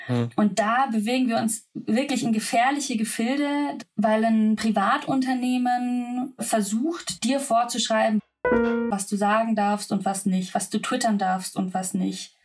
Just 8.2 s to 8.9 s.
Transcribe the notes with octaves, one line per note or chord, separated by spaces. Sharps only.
B4
A#3 A#4